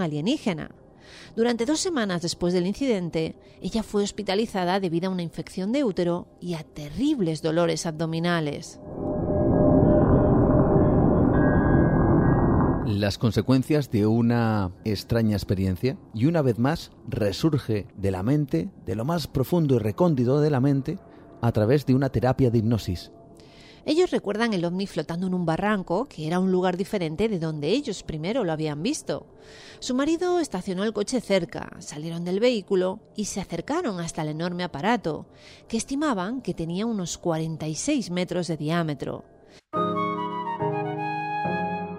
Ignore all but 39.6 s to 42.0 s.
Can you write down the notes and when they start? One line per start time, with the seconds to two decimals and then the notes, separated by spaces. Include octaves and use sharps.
39.73 G#2 F3 G#3 D#4 D#6
39.95 C#6
40.17 B5
40.30 B5
40.45 A#5
40.59 D#3 G#3 D#4 G#4 A#5
40.71 G#5
40.84 F#5
40.96 G#5
41.45 F#2 F3 G#3